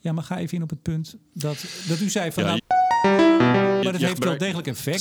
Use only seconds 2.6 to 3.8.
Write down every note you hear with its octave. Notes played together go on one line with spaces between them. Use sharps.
F#5
A#5
G3
E4
B2
G3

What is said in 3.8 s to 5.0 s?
maar dat heeft wel degelijk effect.